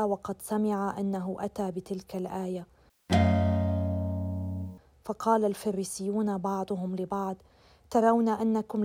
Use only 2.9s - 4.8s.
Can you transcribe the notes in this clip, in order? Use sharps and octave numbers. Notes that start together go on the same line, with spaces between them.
F#2 A3 G4 D#5 F5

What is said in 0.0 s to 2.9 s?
وقد سمع أنه أتى بتلك الآية.